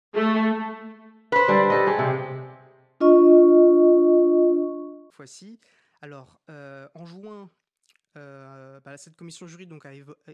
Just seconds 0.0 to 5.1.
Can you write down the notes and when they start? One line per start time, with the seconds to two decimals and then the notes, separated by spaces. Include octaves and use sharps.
0.14 A3
1.32 B4 C5
1.48 D3 G3 D4
1.70 G4 A4 D#5
1.86 G4 G#4 C5
1.99 C3 C4
3.00 D4 F4 D#5 C#6